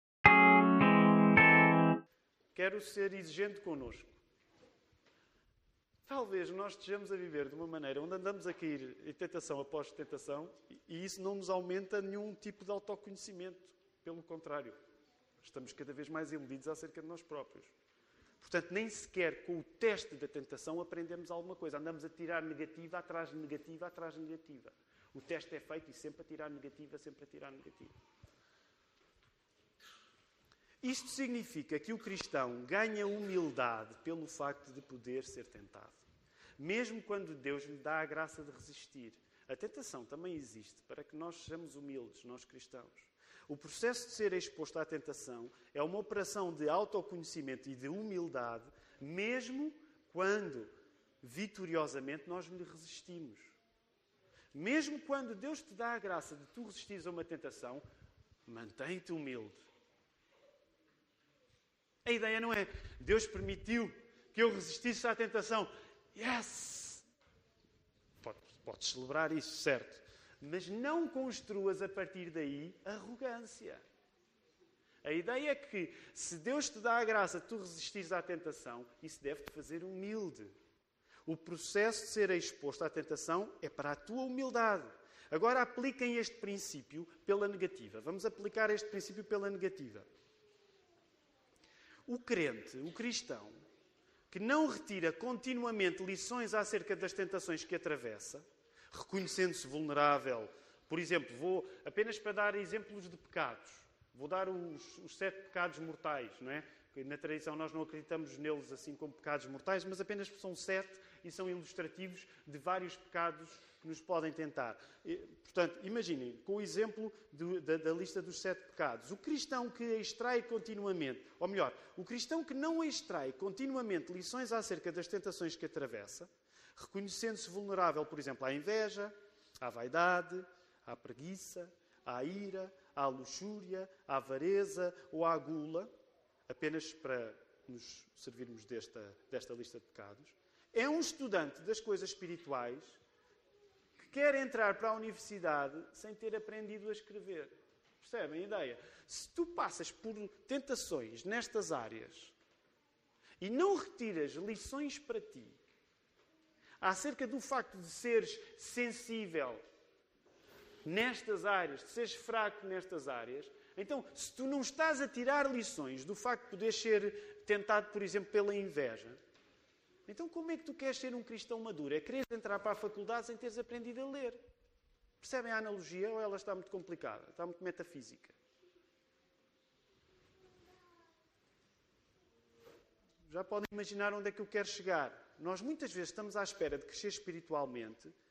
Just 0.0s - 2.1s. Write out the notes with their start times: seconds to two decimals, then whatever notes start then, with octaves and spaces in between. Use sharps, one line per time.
0.26 F#3 A3 C#4 G#4
0.81 E3 G#3 C4
1.37 E3 G#3 C4 A4